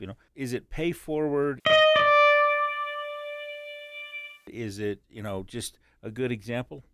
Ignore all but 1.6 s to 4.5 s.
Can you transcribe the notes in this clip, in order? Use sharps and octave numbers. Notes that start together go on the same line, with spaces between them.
D#5
D5